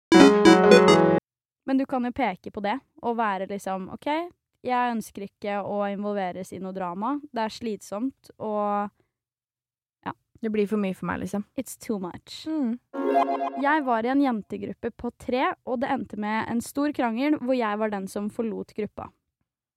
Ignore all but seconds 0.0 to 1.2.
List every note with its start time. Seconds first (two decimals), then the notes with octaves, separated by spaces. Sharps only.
0.12 F#3 E4
0.20 G#3 C#4
0.45 F#3 E4
0.64 G#3
0.71 F#3 B4
0.88 E3 G#4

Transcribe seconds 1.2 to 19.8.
Men du kan jo peke på det, og være liksom OK, jeg ønsker ikke å involveres i noe drama. Det er slitsomt, og Det blir for mye for meg, liksom. it's too much. Mm. Jeg var i en jentegruppe på tre, og det endte med en stor krangel hvor jeg var den som forlot gruppa.